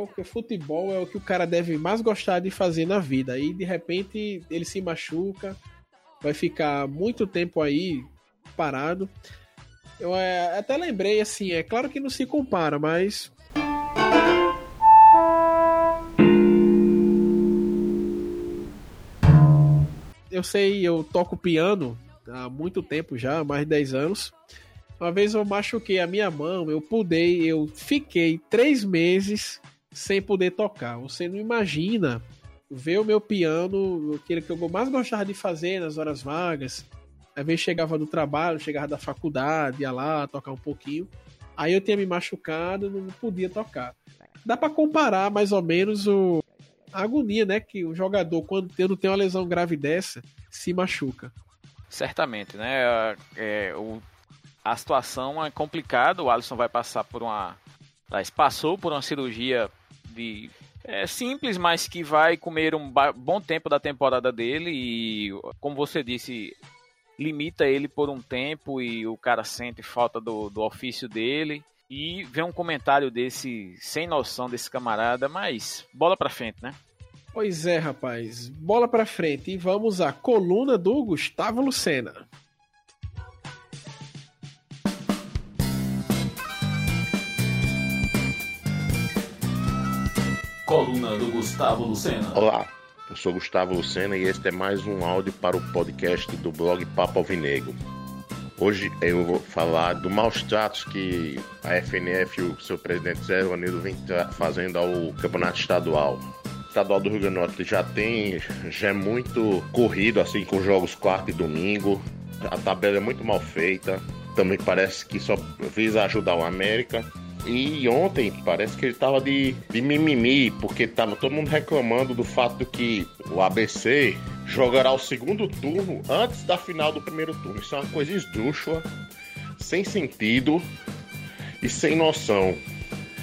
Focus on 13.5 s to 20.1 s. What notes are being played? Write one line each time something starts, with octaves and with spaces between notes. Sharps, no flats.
D4
A3 F#4 A5
A3 D4 E4 B4 E5
D4 F4 C5
A5
E4
F3 G#3 D4 F4 A#4
D#2 D3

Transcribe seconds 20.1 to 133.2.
eu sei, eu toco piano há muito tempo já, mais de 10 anos. Uma vez eu machuquei a minha mão, eu pudei, eu fiquei três meses sem poder tocar. Você não imagina ver o meu piano, aquilo que eu mais gostava de fazer nas horas vagas. Às vezes chegava do trabalho, chegava da faculdade, ia lá tocar um pouquinho. Aí eu tinha me machucado, não podia tocar dá para comparar mais ou menos o, a agonia, né? Que o jogador, quando tendo tem uma lesão grave dessa, se machuca. Certamente, né? É, o, a situação é complicada. O Alisson vai passar por uma. Passou por uma cirurgia de. É simples, mas que vai comer um bom tempo da temporada dele e, como você disse, limita ele por um tempo e o cara sente falta do, do ofício dele e ver um comentário desse sem noção desse camarada, mas bola pra frente, né? Pois é, rapaz. Bola pra frente e vamos à coluna do Gustavo Lucena. Coluna do Gustavo Lucena. Olá, eu sou Gustavo Lucena e este é mais um áudio para o podcast do blog Papo Alvinegro. Hoje eu vou falar do maus tratos que a FNF e o seu presidente Zé Ronildo vem fazendo ao campeonato estadual. O estadual do Rio Grande do Norte já tem, já é muito corrido, assim, com jogos quarto e domingo. A tabela é muito mal feita. Também parece que só visa ajudar o América. E ontem parece que ele tava de, de mimimi, porque tava todo mundo reclamando do fato que o ABC jogará o segundo turno antes da final do primeiro turno. Isso é uma coisa esdrúxula, sem sentido e sem noção.